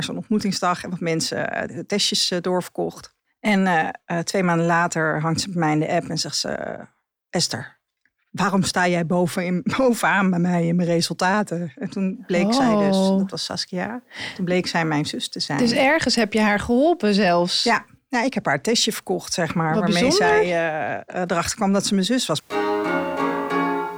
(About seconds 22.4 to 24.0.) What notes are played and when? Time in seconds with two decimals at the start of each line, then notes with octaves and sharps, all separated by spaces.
22.50 G#2 G#3 D#4 G#4
22.84 F2 F3 C#4
23.17 F2 D#3 A#3 C#4 G#4
23.50 F3 C#4 G#4